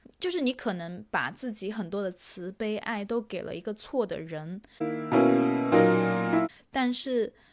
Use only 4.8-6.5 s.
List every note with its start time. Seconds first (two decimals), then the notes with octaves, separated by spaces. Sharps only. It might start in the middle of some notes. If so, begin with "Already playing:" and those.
Already playing: D#3 A#3 E4
5.11 B2 A#3 C#4 E4
5.72 A#2 F#3 A#3 D#4
6.33 E4